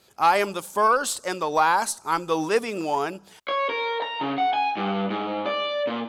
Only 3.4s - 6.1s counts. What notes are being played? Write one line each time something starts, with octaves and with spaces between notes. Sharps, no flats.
C#5
A#4
A#5
C#3
F#5
G#5
G2
G#2
D5
A#2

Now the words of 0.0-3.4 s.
I am the first and the last. I'm the living one.